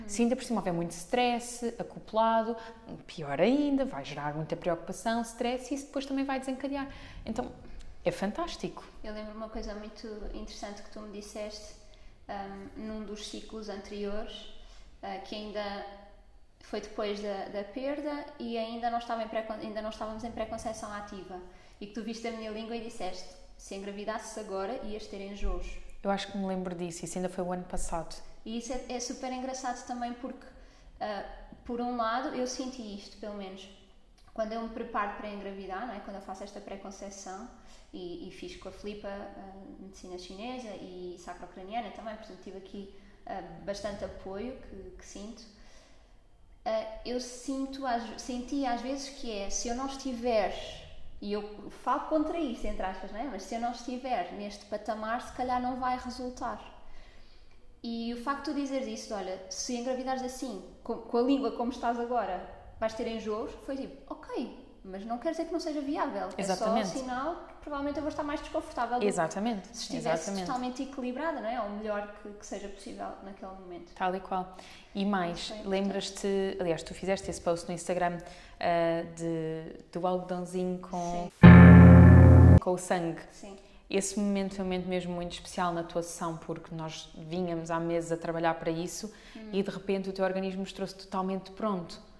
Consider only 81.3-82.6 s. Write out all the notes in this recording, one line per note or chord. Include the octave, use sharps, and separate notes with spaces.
F2 B2 F3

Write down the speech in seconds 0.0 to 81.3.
Se ainda por cima houver muito stress acoplado, pior ainda, vai gerar muita preocupação, stress e isso depois também vai desencadear. Então, é fantástico. Eu lembro uma coisa muito interessante que tu me disseste um, num dos ciclos anteriores, uh, que ainda foi depois da, da, perda e ainda não, estava em pré, ainda não estávamos em pré-conceição ativa. E que tu viste a minha língua e disseste: se engravidasses agora, ias ter enjoos. Eu acho que me lembro disso, isso ainda foi o ano passado. E isso é, é super engraçado também porque, uh, por um lado, eu senti isto, pelo menos, quando eu me preparo para engravidar, não é? quando eu faço esta pré-conceição, e, e, fiz com a Filipa uh, medicina chinesa e sacrocraniana também, portanto tive aqui uh, bastante apoio que, que sinto. Uh, eu sinto, senti às vezes que é, se eu não estiver, e eu falo contra isso, entre aspas, não é? mas se eu não estiver neste patamar, se calhar não vai resultar. E o facto de dizeres isso, olha, se engravidares assim, com, com, a língua como estás agora, vais ter enjoos, foi tipo, ok, mas não quer dizer que não seja viável. Exatamente. É só sinal que provavelmente eu vou estar mais desconfortável. Exatamente. Se estivesse Exatamente. totalmente equilibrada, não é? Ou melhor que, que, seja possível naquele momento. Tal e qual. E mais, lembras-te, aliás, tu fizeste esse post no Instagram uh, de, do algodãozinho com,